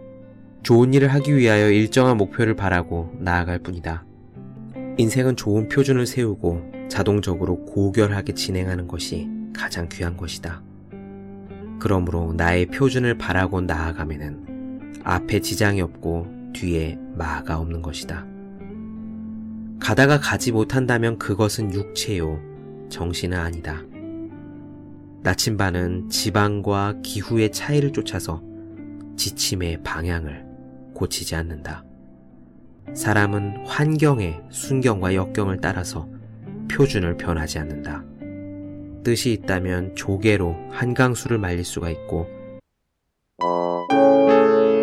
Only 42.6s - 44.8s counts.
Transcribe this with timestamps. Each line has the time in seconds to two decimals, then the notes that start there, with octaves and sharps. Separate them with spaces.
43.41 F2 B5
43.90 A2 C#3 C#4 G5
44.27 A3 G#4 A4